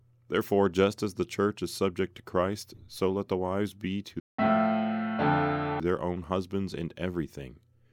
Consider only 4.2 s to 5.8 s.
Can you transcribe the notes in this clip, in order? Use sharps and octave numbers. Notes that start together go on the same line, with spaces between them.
A2 F3 E5
F2 D3 F3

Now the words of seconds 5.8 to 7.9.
their own husbands in everything.